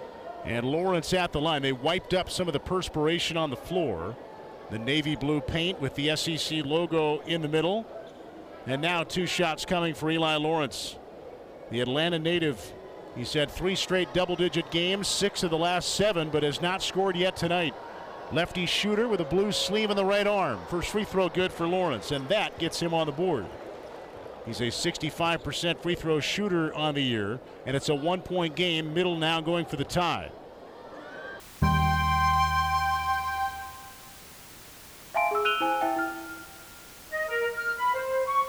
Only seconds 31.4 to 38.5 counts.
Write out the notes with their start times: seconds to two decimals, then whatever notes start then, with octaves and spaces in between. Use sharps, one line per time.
31.62 D#2 D#3 G3 G5 C6
35.14 E5 F5 G#5 A5 C6 D7
35.31 G#4 E6
35.45 E6 F#6 D#7 F7 G7
35.60 E4 C5 G#5
35.81 E4 E5 G5
35.96 E4 F6
37.10 D#5
37.28 A#4
37.55 F6
37.77 B5
37.94 C5
38.25 C#6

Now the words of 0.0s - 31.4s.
And Lawrence at the line. They wiped up some of the perspiration on the floor. The navy blue paint with the SEC logo in the middle. And now two shots coming for Eli Lawrence. The Atlanta native, he's had three straight double digit games, six of the last seven, but has not scored yet tonight. Lefty shooter with a blue sleeve in the right arm. First free throw good for Lawrence, and that gets him on the board. He's a 65% free throw shooter on the year, and it's a one point game. Middle now going for the tie.